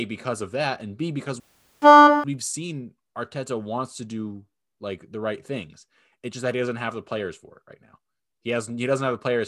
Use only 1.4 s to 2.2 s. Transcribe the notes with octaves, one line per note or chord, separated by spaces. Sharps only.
D4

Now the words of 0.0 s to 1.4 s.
because of that, and b because